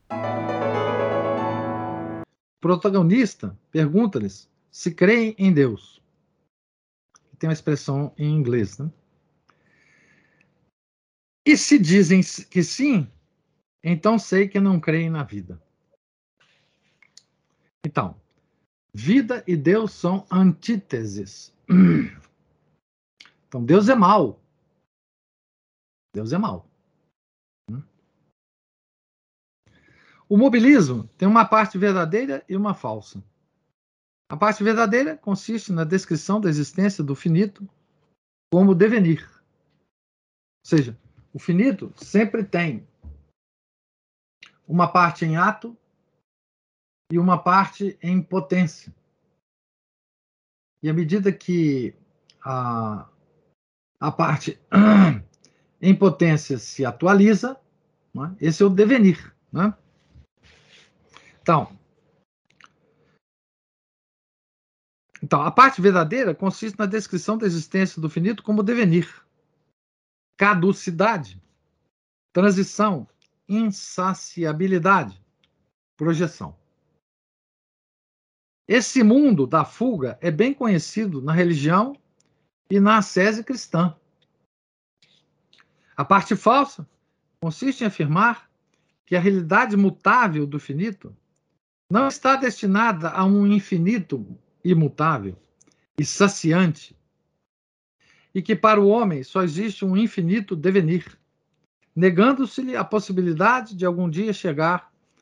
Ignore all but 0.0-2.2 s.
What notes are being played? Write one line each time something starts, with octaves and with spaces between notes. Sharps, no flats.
A2 E5 G#5
D5 F#5
E3
B4 D5
A2 A4 C#5
G#4 B4
A2 B4 D5
C#5 E5
E3 C#5 E5
C#5 E5
A2 F#5 A5
F#5 A5
A2
E3